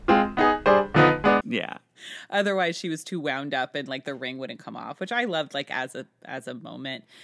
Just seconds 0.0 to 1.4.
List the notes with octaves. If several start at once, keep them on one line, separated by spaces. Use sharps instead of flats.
G#3 C4 F4
B3 D#4 G#4
G3 D4 G#4 C5
D3 F3 B3 D#4 B4
G#3 B3 D4